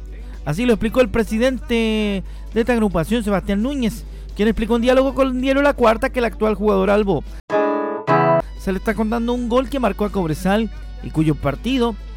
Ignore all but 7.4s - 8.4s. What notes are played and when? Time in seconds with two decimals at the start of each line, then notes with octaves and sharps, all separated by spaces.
7.50 A2 G#3 D4
8.07 E2 C#3 B3 E4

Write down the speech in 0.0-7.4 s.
Así lo explicó el presidente de esta agrupación, Sebastián Núñez, quien explicó en diálogo con diario La Cuarta que el actual jugador Albo